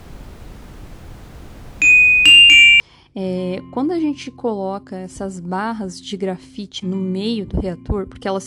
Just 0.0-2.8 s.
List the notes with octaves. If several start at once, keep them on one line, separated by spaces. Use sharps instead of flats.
D#7
F7
D7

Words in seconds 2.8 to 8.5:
é, quando a gente coloca essas barras de grafite no meio do reator, porque elas